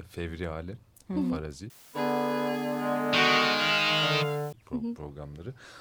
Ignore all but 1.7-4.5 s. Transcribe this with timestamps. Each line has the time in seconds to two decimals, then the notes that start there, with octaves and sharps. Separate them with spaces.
1.95 D3 B3 G#4 B4
2.79 G#3
3.14 D#3 F#4
3.58 F5
4.01 D3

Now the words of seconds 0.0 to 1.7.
Fevri Alem, Farazi